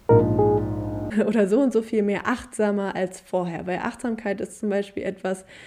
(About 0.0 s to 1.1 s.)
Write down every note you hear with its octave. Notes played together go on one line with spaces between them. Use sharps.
A#1 G#2 F3 A#4
G#4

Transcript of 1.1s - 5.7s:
oder so und so viel mehr achtsamer als vorher. Weil Achtsamkeit ist zum Beispiel etwas,